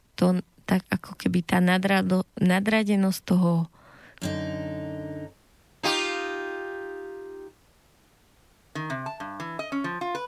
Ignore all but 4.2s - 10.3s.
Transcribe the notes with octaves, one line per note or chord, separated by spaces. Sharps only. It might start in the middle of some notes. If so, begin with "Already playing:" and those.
F#2 D3 D#4
D#4 F4 G4
D#3
C3
A5
G2
E3
D#5
C#4
F3
F4
B4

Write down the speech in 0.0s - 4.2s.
to tak ako keby tá nadrado, nadradenosť toho,